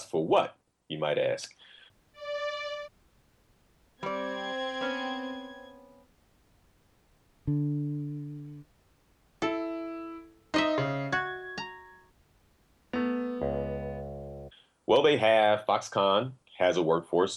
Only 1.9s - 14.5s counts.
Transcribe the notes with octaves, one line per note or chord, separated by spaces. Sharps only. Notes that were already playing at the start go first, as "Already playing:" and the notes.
D5
G3 C4 D5 G#6
B3 C#4
D3
E4 A4
D#4 C5 D#5 E5
C#3
F#4 G#6
A#5
A3 B3 A#5
C#2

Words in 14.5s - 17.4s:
Well, they have, Foxconn has a workforce